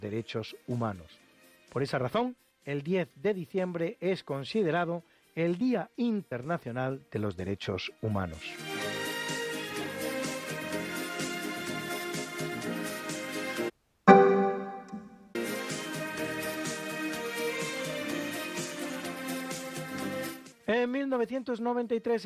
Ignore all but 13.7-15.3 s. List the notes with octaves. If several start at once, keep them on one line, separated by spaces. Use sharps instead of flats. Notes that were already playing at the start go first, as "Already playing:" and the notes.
G3 B3 G4 F#5 G5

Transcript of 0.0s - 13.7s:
derechos humanos. Por esa razón, el 10 de diciembre es considerado el Día Internacional de los Derechos Humanos.